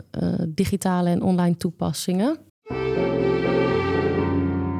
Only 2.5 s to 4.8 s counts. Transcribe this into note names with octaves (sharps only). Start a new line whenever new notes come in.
C2 G4 A4
C3 F3 A#3 C#4
C2 G4 A4
C3 F3 A#3 C#4
F#2
D3 F3 G#3
F#2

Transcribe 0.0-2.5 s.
uh, digitale en online toepassingen?